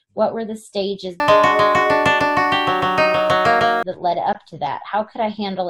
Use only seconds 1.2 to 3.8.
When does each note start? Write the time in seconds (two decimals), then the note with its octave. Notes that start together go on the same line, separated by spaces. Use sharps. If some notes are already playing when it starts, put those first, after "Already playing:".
Already playing: D4
1.28 G#3
1.43 F#4
1.59 G#3
1.75 F#4
1.90 D4
2.06 D4
2.20 D4
2.37 F#4
2.52 G4
2.67 F#3
2.82 F#3
2.98 D#4
3.14 F#3
3.30 F#3
3.45 A#3
3.61 A#3